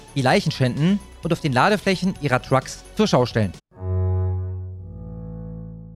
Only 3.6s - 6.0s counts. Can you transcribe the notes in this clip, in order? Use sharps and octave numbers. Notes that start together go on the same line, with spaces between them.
F#2
A1